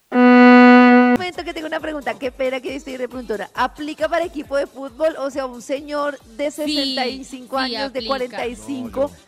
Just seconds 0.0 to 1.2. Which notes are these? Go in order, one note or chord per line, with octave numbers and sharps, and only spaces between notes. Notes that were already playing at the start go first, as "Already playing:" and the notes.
B3